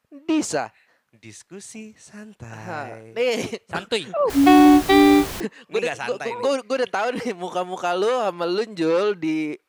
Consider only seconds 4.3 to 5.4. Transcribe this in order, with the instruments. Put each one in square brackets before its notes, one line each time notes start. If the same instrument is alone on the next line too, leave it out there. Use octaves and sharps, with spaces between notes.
[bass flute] C#4
[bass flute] D4 [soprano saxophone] F#4
[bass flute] D4 [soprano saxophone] G4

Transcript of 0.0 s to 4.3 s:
Disa. diskusi santai nih, Santuy.